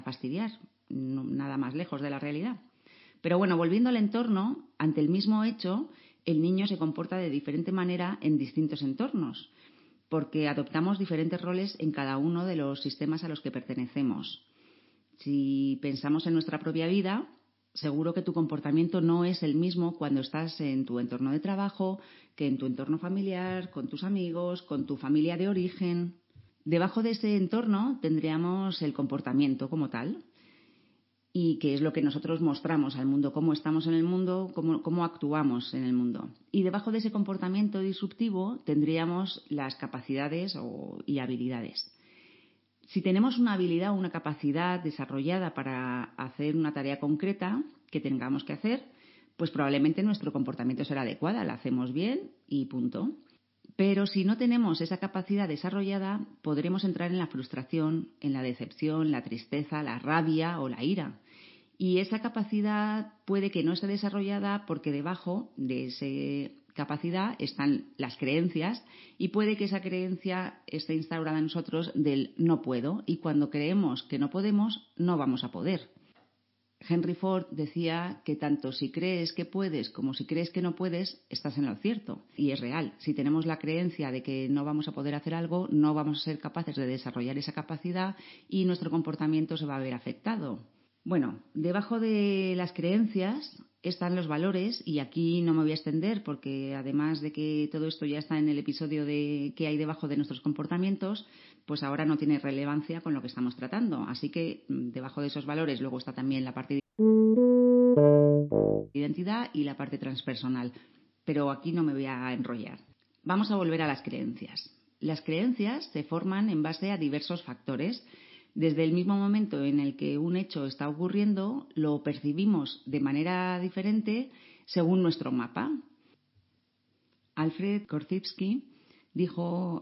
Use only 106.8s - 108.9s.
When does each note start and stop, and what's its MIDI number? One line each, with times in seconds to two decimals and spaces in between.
106.99 107.32 57
107.36 107.92 59
107.96 108.42 50
108.51 108.77 32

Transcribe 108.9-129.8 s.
identidad y la parte transpersonal. Pero aquí no me voy a enrollar. Vamos a volver a las creencias. Las creencias se forman en base a diversos factores desde el mismo momento en el que un hecho está ocurriendo, lo percibimos de manera diferente según nuestro mapa. Alfred Korzybski dijo